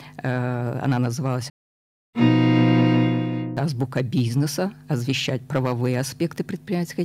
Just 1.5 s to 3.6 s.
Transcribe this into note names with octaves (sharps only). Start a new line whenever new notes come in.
B2 F3 D#4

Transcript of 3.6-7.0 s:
«Азбука бизнеса», освещать правовые аспекты предпринимательской